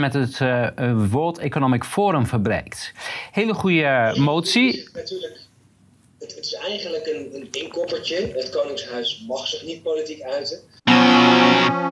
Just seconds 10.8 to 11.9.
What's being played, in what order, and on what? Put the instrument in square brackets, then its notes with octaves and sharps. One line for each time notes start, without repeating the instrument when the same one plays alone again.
[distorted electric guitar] B2 F#3 [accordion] F3 C#4 [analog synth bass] B3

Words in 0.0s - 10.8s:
met het uh, World Economic Forum verbreekt. Hele goede motie. Natuurlijk, het, het is eigenlijk een, een inkoppertje. Het Koningshuis mag zich niet politiek uiten.